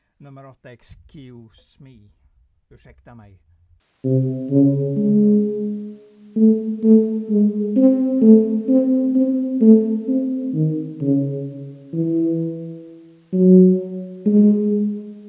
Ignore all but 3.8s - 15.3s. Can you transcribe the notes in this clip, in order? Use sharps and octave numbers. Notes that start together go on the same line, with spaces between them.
C3
C#3
G#3
A3
A3
G#3
C4
A3
C4
C4
A3
C4
D#3
C#3
E3
F#3
G#3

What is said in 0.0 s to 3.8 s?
nummer 8 Excuse Me. Ursäkta mig.